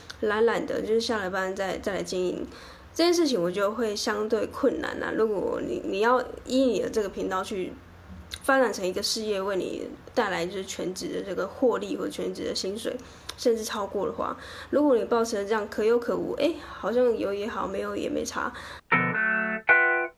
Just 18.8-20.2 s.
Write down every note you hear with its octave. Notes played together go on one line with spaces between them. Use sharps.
B2 D3 F3 B3 A4 A#4
F#3 A3
F4 B4 E5 F#5 G5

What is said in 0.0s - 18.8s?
懒懒的，就是下了班再再来经营这件事情，我觉得会相对困难呐、啊。如果你你要以你的这个频道去发展成一个事业，为你带来就是全职的这个获利或全职的薪水，甚至超过的话，如果你抱持这样可有可无，哎，好像有也好，没有也没差，